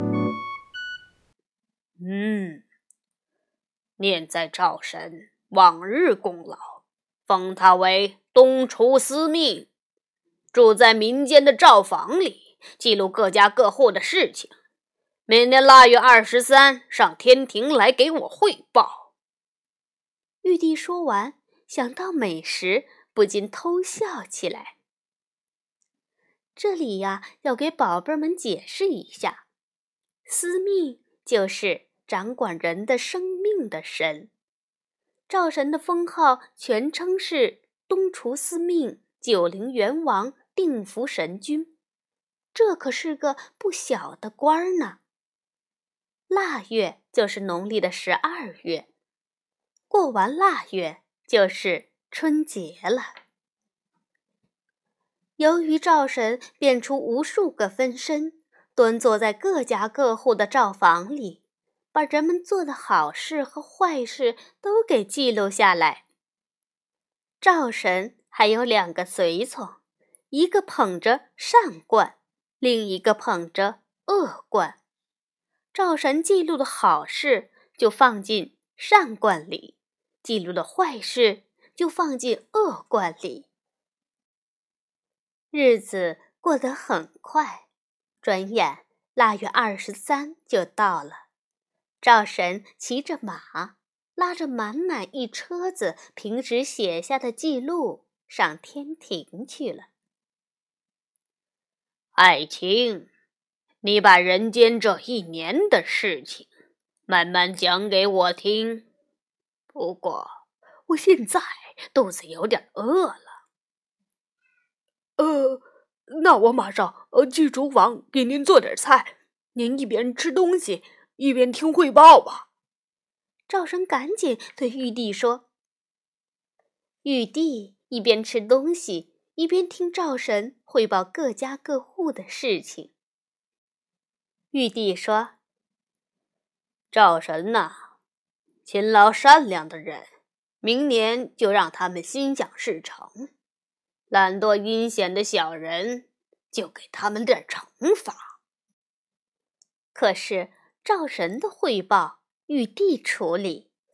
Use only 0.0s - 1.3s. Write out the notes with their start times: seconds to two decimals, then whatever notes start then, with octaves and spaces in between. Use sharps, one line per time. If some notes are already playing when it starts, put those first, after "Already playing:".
Already playing: A2 F#3 B3 D4
0.13 C#6
0.74 F#6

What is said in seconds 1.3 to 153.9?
：“嗯，念在赵神往日功劳，封他为东厨司命，住在民间的灶房里，记录各家各户的事情。每年腊月二十三上天庭来给我汇报。”玉帝说完，想到美食，不禁偷笑起来。这里呀，要给宝贝们解释一下，司命就是掌管人的生命的神。赵神的封号全称是东厨司命九灵元王定福神君，这可是个不小的官儿呢。腊月就是农历的十二月，过完腊月就是春节了。由于灶神变出无数个分身，蹲坐在各家各户的灶房里，把人们做的好事和坏事都给记录下来。灶神还有两个随从，一个捧着善罐，另一个捧着恶罐。灶神记录的好事就放进善罐里，记录的坏事就放进恶罐里。日子过得很快，转眼腊月二十三就到了。赵神骑着马，拉着满满一车子平时写下的记录，上天庭去了。爱卿，你把人间这一年的事情慢慢讲给我听。不过我现在肚子有点饿了。呃，那我马上呃去厨房给您做点菜，您一边吃东西一边听汇报吧。赵神赶紧对玉帝说。玉帝一边吃东西一边听赵神汇报各家各户的事情。玉帝说：“赵神呐，勤劳善良的人，明年就让他们心想事成。”懒惰阴险的小人，就给他们点惩罚。可是赵神的汇报，玉帝处理，